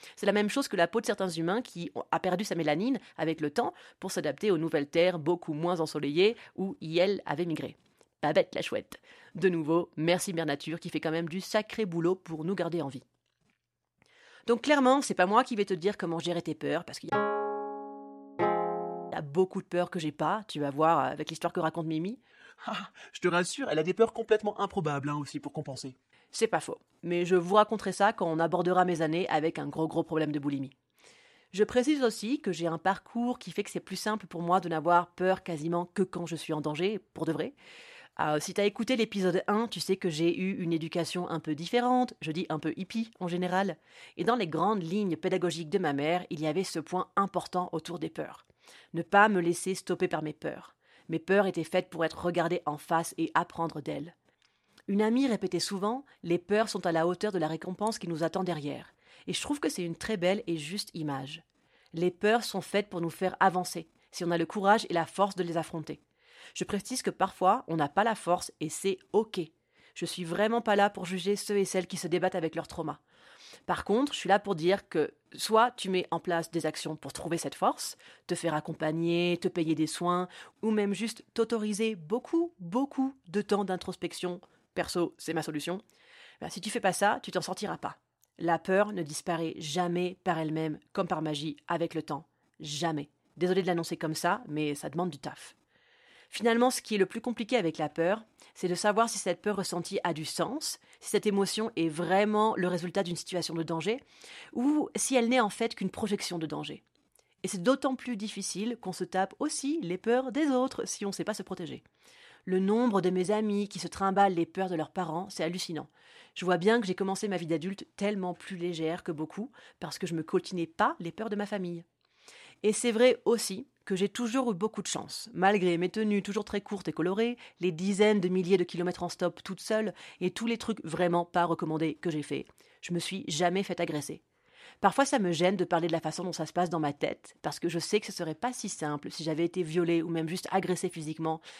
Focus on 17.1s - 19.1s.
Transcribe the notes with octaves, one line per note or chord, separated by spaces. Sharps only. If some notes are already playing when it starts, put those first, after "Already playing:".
G#3 C#4
F3 G#3 C4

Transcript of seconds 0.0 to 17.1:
C'est la même chose que la peau de certains humains qui a perdu sa mélanine avec le temps pour s'adapter aux nouvelles terres beaucoup moins ensoleillées où Yel avait migré. Pas bête la chouette. De nouveau, merci Mère Nature qui fait quand même du sacré boulot pour nous garder en vie. Donc clairement, c'est pas moi qui vais te dire comment gérer tes peurs, parce qu'il